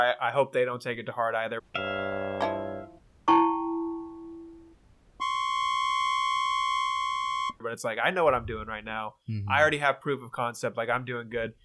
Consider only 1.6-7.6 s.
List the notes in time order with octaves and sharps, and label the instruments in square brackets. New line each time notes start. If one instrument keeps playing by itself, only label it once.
[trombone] G2 [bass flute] C#5 [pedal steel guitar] E5 F5
[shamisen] F3 E4 D#5
[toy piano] E4 G5 A5 C#6
[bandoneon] C6 C#6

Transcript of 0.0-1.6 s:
I, I hope they don't take it to heart either.